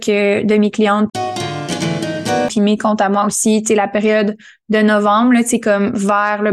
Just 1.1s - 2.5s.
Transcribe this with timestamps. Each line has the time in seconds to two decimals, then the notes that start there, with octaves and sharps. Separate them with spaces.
1.15 F#4 D#5
1.36 D3 F4
1.69 F3 C#4 D4 D5
1.80 D3 E3 A3
2.02 D#4
2.25 D#2 A#3 B3 F#4 D5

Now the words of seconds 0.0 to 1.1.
que de mes clientes,